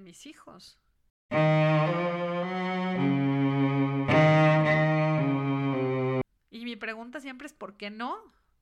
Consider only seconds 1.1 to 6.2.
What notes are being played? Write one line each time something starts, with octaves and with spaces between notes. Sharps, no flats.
D#3
F3
F#3
C#3
D#3
D#3
C#3
C3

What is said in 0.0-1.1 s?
mis hijos.